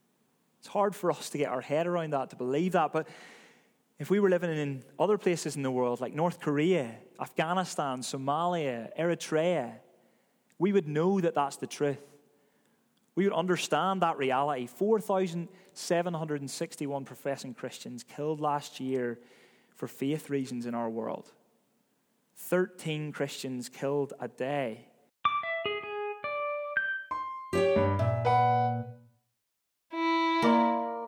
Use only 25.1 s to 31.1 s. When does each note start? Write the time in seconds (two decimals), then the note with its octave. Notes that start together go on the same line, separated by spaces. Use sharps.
25.25 D6
25.43 E5
25.66 G#4
25.83 G#4
26.24 D5
26.77 G6
27.11 C6
27.53 G4 C#5 G5
27.76 G2
27.99 A#2 E5
28.25 B4 F#5
29.94 E4
30.42 A#3 A#4 D5 C6